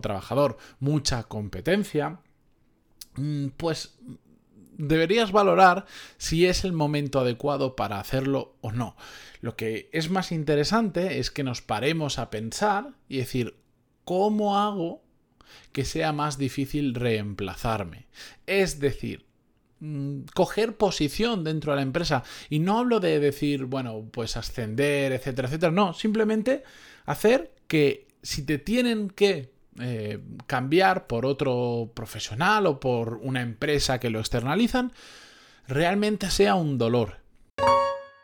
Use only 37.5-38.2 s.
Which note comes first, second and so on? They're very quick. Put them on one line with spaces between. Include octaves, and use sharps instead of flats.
C#5 A#5 C#6